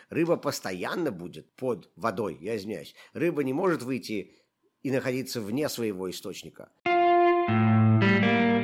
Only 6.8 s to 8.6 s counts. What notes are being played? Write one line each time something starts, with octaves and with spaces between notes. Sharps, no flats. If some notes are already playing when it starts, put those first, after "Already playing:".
F4
A2
G3
A#3